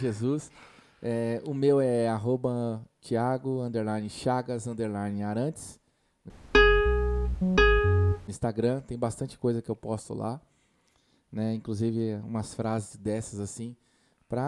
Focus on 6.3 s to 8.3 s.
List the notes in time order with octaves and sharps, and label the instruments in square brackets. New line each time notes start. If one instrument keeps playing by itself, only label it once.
[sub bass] F#1 [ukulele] G#4
[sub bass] B1
F#3
[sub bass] G#1 [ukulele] G#4
[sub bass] F#2